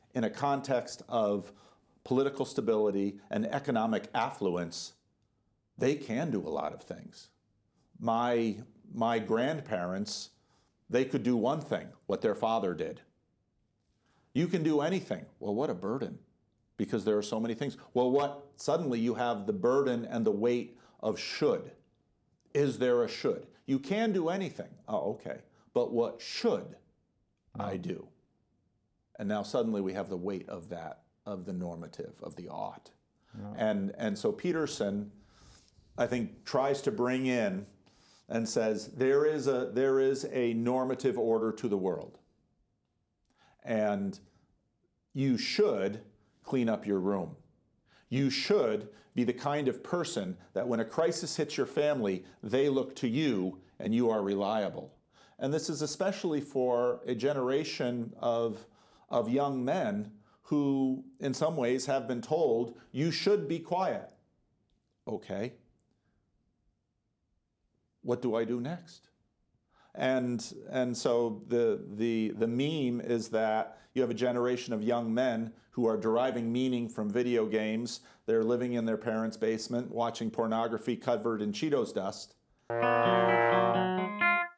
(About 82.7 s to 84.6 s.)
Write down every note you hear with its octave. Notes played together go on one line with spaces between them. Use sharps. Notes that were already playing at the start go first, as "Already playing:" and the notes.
Already playing: A#2
B3
F#3
E4
F#3
F#3
G#3
F4